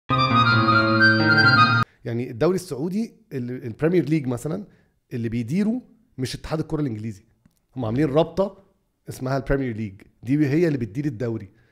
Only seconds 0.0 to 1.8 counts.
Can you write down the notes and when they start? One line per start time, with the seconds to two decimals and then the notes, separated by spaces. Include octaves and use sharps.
0.10 C3 D#6
0.17 D6
0.31 A#2 D#6
0.45 F6
0.52 A2
0.67 D#6
0.72 A2 F6
1.00 G6
1.20 D#3
1.28 F6
1.32 D3 G6
1.44 C3 F6
1.56 A#2 D#6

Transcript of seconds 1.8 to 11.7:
يعني الدوري السعودي ال- ال Premier League مثلا اللي بيديره مش اتحاد الكرة الإنجليزي. هم عاملين رابطة اسمها ال Premier League دي هي اللي بتدير الدوري.